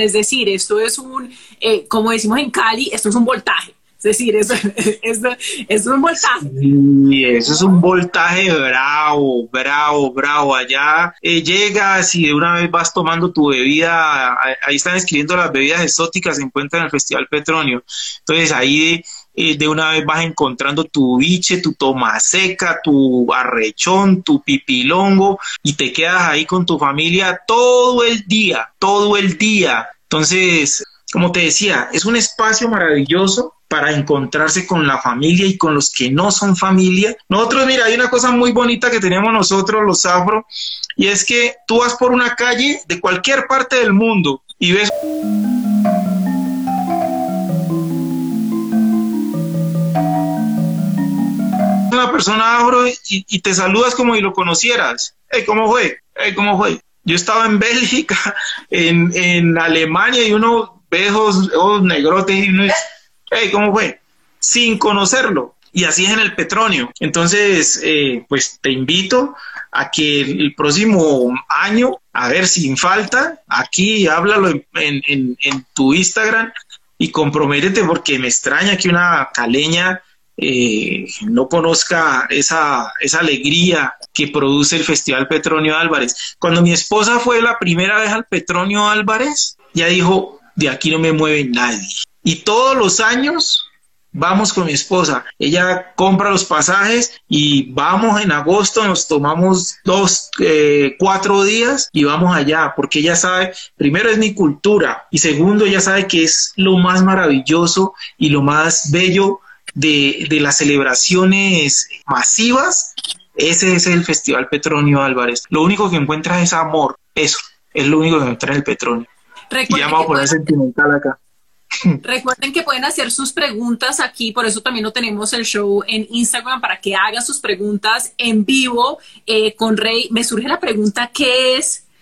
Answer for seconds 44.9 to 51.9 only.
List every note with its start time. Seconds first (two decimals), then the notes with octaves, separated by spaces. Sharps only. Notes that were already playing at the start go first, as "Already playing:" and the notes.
Already playing: D5 E5
45.03 D#4
45.23 G#3
45.44 B3
45.64 G#3
45.85 F#3 D#5 F5
46.06 F#3
46.26 C4
46.46 C4
46.67 F#3 G5
46.78 F#5
46.87 E4 F5
47.01 E5 F#5
47.08 C4
47.29 F#3
47.49 E3
47.70 E4
47.90 C4
48.11 C4
48.31 A3
48.52 E4
48.72 A3
48.93 E4
49.13 D4
49.34 E3
49.55 E3
49.75 E3
49.95 D4 E5 F#5
50.16 D4
50.37 A3
50.57 E3
50.78 G3
50.98 C#4
51.18 A#3
51.39 G3
51.53 F#5
51.59 G3 D#5 F5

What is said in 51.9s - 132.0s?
una persona afro y, te saludas como si lo conocieras. Hey, ¿cómo fue? Hey, ¿cómo fue? Yo estaba en Bélgica, en, Alemania, y uno ve ojos, negrotes y uno dice, hey, ¿cómo fue? Sin conocerlo. Y así es en el Petronio. Entonces, eh, pues te invito a que el próximo año, a ver, sin falta, aquí háblalo en, tu Instagram y comprométete porque me extraña que una caleña eh, no conozca esa, esa alegría que produce el Festival Petronio Álvarez. Cuando mi esposa fue la primera vez al Petronio Álvarez, ya dijo, de aquí no me mueve nadie. Y todos los años vamos con mi esposa. Ella compra los pasajes y vamos en agosto, nos tomamos dos, eh, cuatro días y vamos allá, porque ella sabe, primero es mi cultura y segundo, ella sabe que es lo más maravilloso y lo más bello de, de las celebraciones masivas. Ese es el Festival Petronio Álvarez. Lo único que encuentras es amor. Eso es lo único que encuentras en el Petronio. y ya vamos a poner sentimental acá. Recuerden que pueden hacer sus preguntas aquí, por eso también lo tenemos el show en Instagram para que hagan sus preguntas en vivo eh, con Rey. Me surge la pregunta, ¿qué es